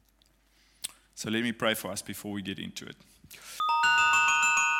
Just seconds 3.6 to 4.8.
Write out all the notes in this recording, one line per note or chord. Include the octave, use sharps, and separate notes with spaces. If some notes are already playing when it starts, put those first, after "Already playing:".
Already playing: D#6
A#5
F#6 F7
D#6 E7
C#6 E7
C#6 D#7
F6 E7
C#6 D#7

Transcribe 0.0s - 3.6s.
So let me pray for us before we get into it.